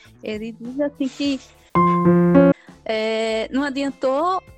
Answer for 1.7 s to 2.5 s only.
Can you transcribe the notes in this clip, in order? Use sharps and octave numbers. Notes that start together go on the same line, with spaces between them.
F3 C6
F3
C#4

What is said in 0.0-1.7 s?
Ele diz assim que